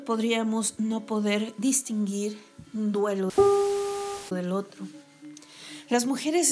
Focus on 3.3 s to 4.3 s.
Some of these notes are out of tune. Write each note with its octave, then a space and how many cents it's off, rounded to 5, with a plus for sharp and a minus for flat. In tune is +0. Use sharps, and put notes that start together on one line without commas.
G4 +40